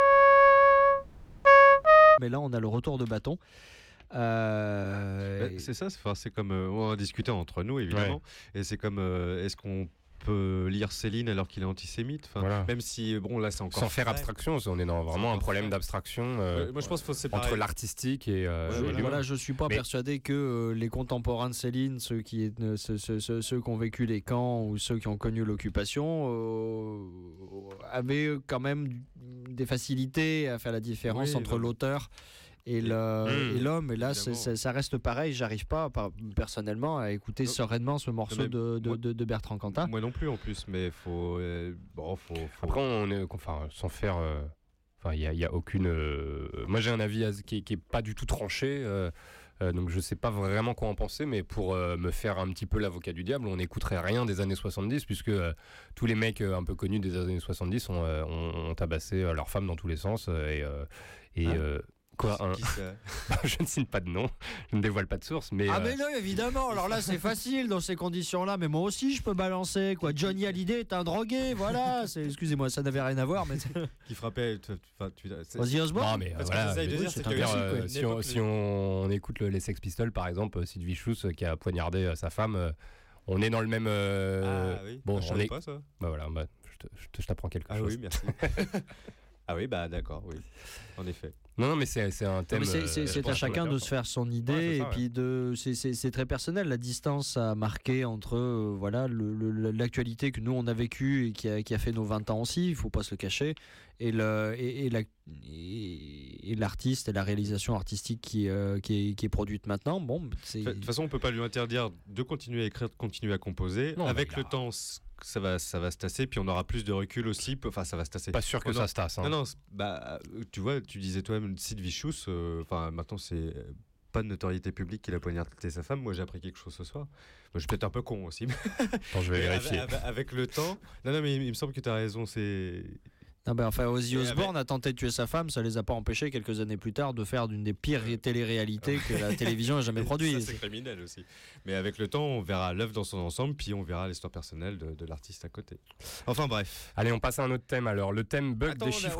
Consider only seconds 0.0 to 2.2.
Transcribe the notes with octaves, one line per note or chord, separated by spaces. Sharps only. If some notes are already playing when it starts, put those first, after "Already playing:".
Already playing: C#5
C#5
D#5